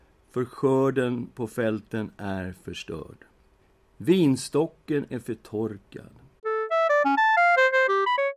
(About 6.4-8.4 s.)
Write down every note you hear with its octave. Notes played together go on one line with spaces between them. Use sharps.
A4
E5
D5
C#4
A5
F5
C5
C5
G4
B5
C#5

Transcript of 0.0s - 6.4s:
för skörden på fälten är förstörd. Vinstocken är förtorkad,